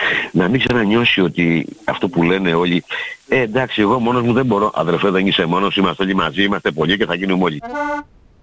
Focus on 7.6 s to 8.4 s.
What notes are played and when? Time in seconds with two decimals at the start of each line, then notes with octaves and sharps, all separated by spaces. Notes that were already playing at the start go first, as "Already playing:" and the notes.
7.62 A#3
7.67 B3
7.73 D4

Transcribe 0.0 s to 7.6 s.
Να μην ξανανιώσει ότι αυτό που λένε όλοι, ε, εντάξει, εγώ μόνος μου δεν μπορώ. Αδερφέ, δεν είσαι μόνος, είμαστε όλοι μαζί, είμαστε πολλοί και θα γίνουμε όλοι.